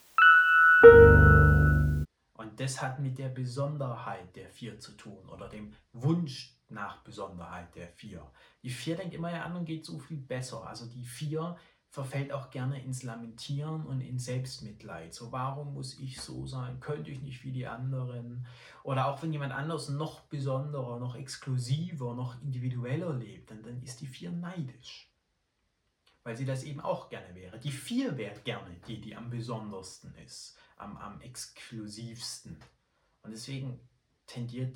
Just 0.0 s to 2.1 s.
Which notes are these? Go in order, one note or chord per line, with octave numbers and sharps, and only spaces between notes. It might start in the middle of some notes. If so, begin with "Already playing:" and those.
E6 F#6
G1 D2 A#4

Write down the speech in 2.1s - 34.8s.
Und das hat mit der Besonderheit der Vier zu tun oder dem Wunsch nach Besonderheit der Vier. Die Vier denkt immer, ja, anderen geht so viel besser. Also die Vier verfällt auch gerne ins Lamentieren und in Selbstmitleid. So, warum muss ich so sein? Könnte ich nicht wie die anderen? Oder auch wenn jemand anders noch besonderer, noch exklusiver, noch individueller lebt, dann, dann ist die Vier neidisch weil sie das eben auch gerne wäre. Die vier wäre gerne die, die am besondersten ist, am, am exklusivsten. Und deswegen tendiert